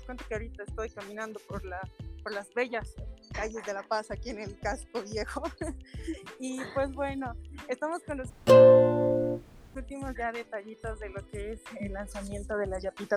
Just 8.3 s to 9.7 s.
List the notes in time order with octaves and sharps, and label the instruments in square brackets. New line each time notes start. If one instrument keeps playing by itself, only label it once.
[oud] A#2 D4 C5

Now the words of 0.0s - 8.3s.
cuento que ahorita estoy caminando por, la, por las bellas calles de La Paz, aquí en el casco viejo. y pues bueno, estamos con los